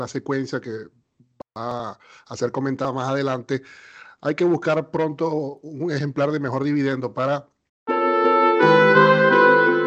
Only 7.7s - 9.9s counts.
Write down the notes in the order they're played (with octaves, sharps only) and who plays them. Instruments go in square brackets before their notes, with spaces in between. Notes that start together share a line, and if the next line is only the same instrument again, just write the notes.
[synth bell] C4 F4 A#4 C#5 [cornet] A4
[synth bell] C4 F4 A#4 C#5
[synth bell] D#3 G#3 C4 E4 G4 [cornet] B4
[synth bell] D#3 G#3 C4 E4 G4 [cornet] C5
[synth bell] C4 F4 A4 [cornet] B4
[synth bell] C4 F4 A4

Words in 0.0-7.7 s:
la secuencia que va a ser comentada más adelante. Hay que buscar pronto un ejemplar de mejor dividendo para